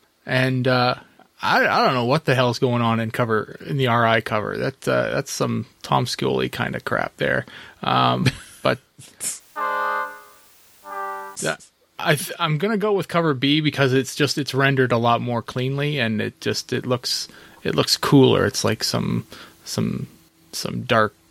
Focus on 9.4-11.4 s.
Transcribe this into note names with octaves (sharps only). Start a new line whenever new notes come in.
G#3 D4 G#4 C5
G3 D4 G4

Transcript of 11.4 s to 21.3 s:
I I'm gonna go with cover B because it's just it's rendered a lot more cleanly and it just it looks it looks cooler. It's like some some some dark